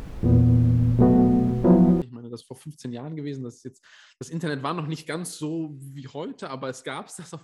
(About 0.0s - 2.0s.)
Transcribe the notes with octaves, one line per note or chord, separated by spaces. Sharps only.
E2 A#2 B3
B2 F#3 A3 B3 F#4
F3 F#3 B3 E4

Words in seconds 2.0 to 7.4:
Ich meine, das ist vor 15 Jahren gewesen, das ist jetzt, das Internet war noch nicht ganz so wie heute, aber es gab es das auf